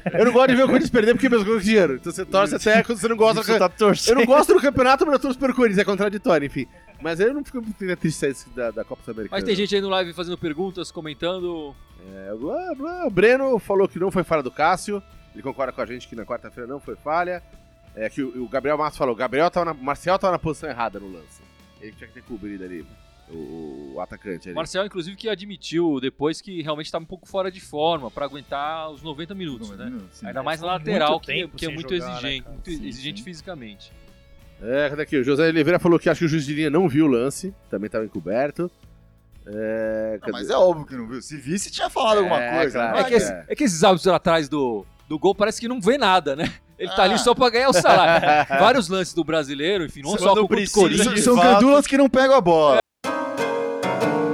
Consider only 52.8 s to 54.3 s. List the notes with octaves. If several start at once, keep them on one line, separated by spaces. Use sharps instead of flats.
C4 C#4 D#4 E4
C#3 A#3 B4 C5 G#5
G#2 C3 F#3 G3 E4 F5
D3 E3 A3 A#3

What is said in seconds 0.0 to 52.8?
eu não gosto de ver o Corinthians perder porque meus gols dinheiro. Então você torce até quando você não gosta Você do tá torcendo. Eu não gosto do campeonato, mas eu torço pelo Corinthians, é contraditório, enfim. Mas eu não fico muito triste da, da Copa Sul-Americana. Mas tem gente aí no live fazendo perguntas, comentando. É, blá, blá. O Breno falou que não foi falha do Cássio. Ele concorda com a gente que na quarta-feira não foi falha. É que o, o Gabriel Matos falou: o Gabriel tava na, Marcial tava na posição errada no lance. Ele tinha que ter cobrido ali. O, o atacante O ali. Marcel, inclusive, que admitiu depois que realmente estava um pouco fora de forma pra aguentar os 90 minutos, né? Sim. Ainda mais lateral, que, que é muito jogar, né, exigente, cara? muito Sim, exigente sim. fisicamente. É, cadê aqui? O José Oliveira falou que acho que o juiz de linha não viu o lance, também estava encoberto. É, Não, mas é óbvio que não viu. Se visse, tinha falado alguma É, coisa. claro. né? É que, esse- é que esses árbitros lá atrás do, do gol parece que não vê nada, né? Ele tá Ah. ali só pra ganhar o salário. Vários lances do brasileiro, enfim, não Quando só com o Corinthians. São- fato. gandulas que não pegam a bola.